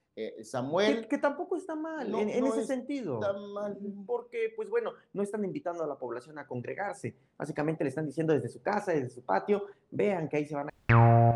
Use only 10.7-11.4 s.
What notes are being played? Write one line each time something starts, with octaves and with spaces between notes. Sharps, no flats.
A#2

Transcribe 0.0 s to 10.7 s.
eh, Samuel. Que, tampoco está mal en, ese sentido. Está mal. Porque, pues bueno, no están invitando a la población a congregarse. Básicamente le están diciendo desde su casa, desde su patio, vean que ahí se van